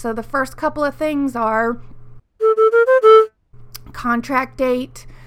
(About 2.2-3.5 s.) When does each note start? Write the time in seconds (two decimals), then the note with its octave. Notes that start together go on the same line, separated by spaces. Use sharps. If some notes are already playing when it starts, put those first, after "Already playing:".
2.41 A4
2.57 A4
2.72 A#4
2.87 C5
3.03 A4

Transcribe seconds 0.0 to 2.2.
So the first couple of things are